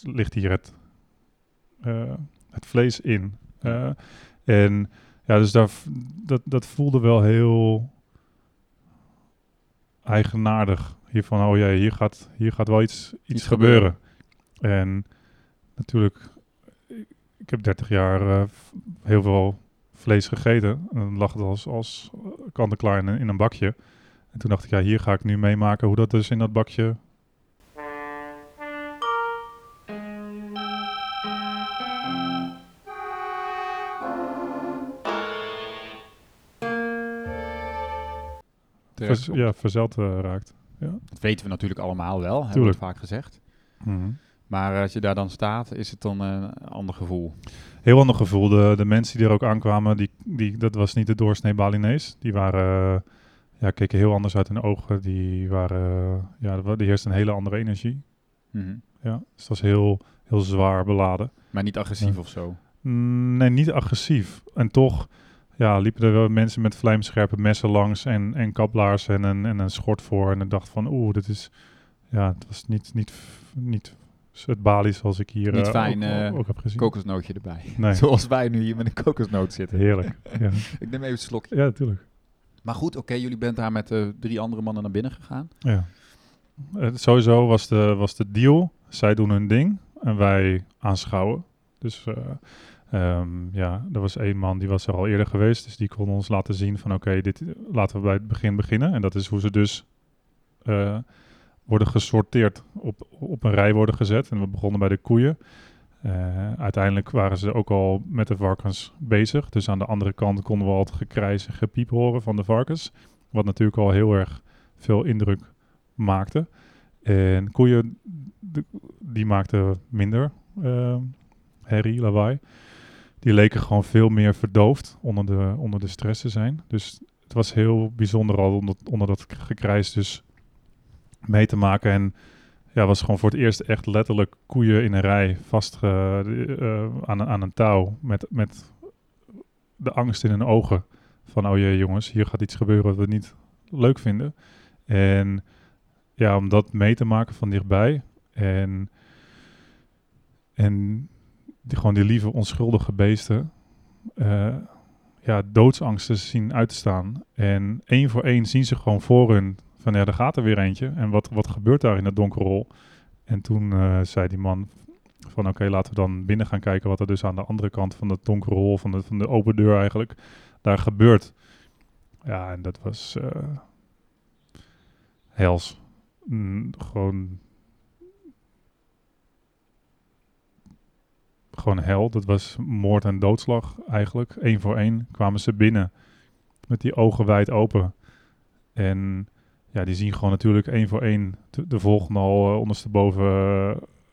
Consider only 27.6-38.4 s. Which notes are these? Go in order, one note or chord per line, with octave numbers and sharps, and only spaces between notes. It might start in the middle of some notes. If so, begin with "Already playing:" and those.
D3
D4
A#4 D6
G#3
G5 E6
G#3
B3
F2 C3
F#4 G#4 G5
D2 C#3 C4 D4 F4
E3 G#3 A3 A4 A#4 C#5
A#3
D2 A4 C5 D5